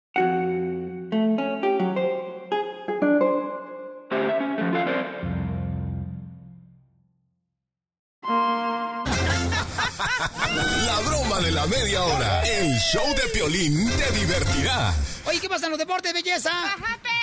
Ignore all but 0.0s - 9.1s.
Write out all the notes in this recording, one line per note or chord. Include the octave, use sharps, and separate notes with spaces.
F2 F#4 F#5
A3
C#4
G4
F#3
C5
G#4
G#4
D4
C5
A3 C#4 G4 C5 E5
E5
C#4
F3 A3
F4 A4 F5
C4 A#4 C5 D5
C2 F2
A#3 C6